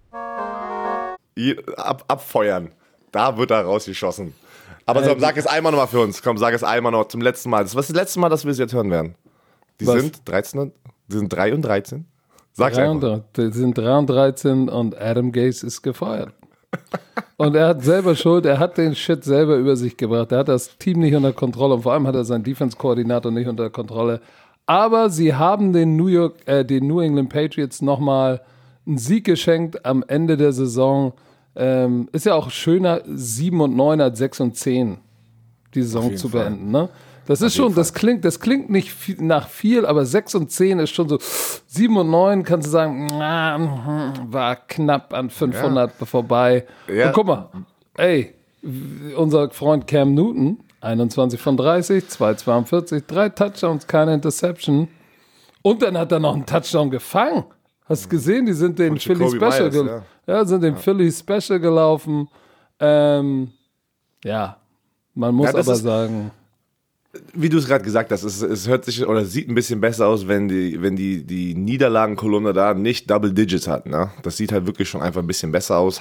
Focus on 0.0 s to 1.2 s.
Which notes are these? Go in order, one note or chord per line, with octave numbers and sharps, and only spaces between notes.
A#3 C#5
G#3 C5
G#4
F#4
A#4
A#3 C#5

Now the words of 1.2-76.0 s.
ab, abfeuern, da wird er rausgeschossen. Aber so, Ähm, sag es einmal nochmal für uns. Komm, sag es einmal noch zum letzten Mal. Das ist das letzte Mal, dass wir es jetzt hören werden? Die Was? sind 13, und- die sind 3 und 13. Sag's einfach. die sind 3 und 13 und Adam Gase ist gefeuert. Und er hat selber Schuld, er hat den Shit selber über sich gebracht. Er hat das Team nicht unter Kontrolle und vor allem hat er seinen Defense-Koordinator nicht unter Kontrolle. Aber sie haben den New York, äh, den New England Patriots nochmal einen Sieg geschenkt am Ende der Saison. Ähm, ist ja auch schöner 7 und 9 als 6 und 10 die Saison zu beenden. Ne? Das ist jeden schon, das klingt, das klingt nicht viel, nach viel, aber 6 und 10 ist schon so, 7 und 9 kannst du sagen, mhm, war knapp an 500 vorbei. Ja. Und guck mal, ey, unser Freund Cam Newton, 21 von 30, 242, drei Touchdowns, keine Interception. Und dann hat er noch einen Touchdown gefangen. Hast du gesehen? Die sind den Philly Special, Myers, gel- ja. sind den Philly Special gelaufen. Ähm, ja, man muss Ja, aber ist- sagen, wie du es gerade gesagt hast, es, es hört sich oder sieht ein bisschen besser aus, wenn die, wenn die, die Niederlagenkolumne da nicht Double Digits hat. Ne? Das sieht halt wirklich schon einfach ein bisschen besser aus.